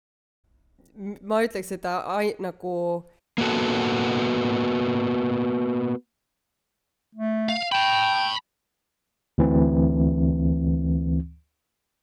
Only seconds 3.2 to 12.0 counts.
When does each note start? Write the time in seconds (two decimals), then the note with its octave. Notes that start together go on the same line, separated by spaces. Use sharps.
3.38 A#3 B3 F#4 A4
7.15 A3
7.49 F5
7.72 G5 A5 B5
9.38 D2 E3 C4